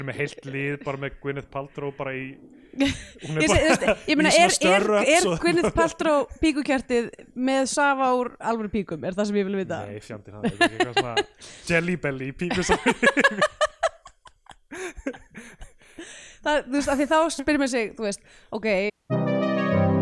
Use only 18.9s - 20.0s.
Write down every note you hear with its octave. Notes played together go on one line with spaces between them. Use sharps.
C3 E3 G3 D#5
D5
D#5
C#5
G2 E3 G3 C4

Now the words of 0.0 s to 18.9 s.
eru með heilt lið bara með Gwyneth Paltrow bara í Hún Ég, seg, þú veist, ég meina, er, er, er Gwyneth Paltrow píkukertið með safa úr alvöru píkum? Er það sem ég vil vita? Nei, fjandi það er ekki eitthvað svona Jelly Belly píku saman það, þú veist, af því þá spyrir mér sig þú veist, ok,